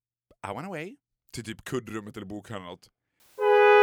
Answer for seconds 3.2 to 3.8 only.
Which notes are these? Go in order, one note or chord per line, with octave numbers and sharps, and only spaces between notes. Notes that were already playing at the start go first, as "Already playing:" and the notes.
G#4 B4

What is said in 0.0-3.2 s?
I went away till typ kuddrummet eller bokhörnan eller något,